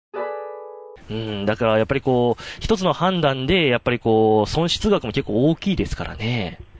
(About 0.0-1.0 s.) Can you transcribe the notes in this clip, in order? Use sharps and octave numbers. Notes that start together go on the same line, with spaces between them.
G#4 A4 B4 D5 G#5 B5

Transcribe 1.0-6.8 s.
うん、だからやっぱりこう、一つの判断で、やっぱりこう、損失額も結構大きいですからね。